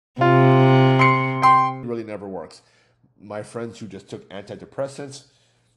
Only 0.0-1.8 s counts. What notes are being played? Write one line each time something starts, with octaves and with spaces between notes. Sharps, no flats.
C3 F4
C6 C7 C#7
G5 C6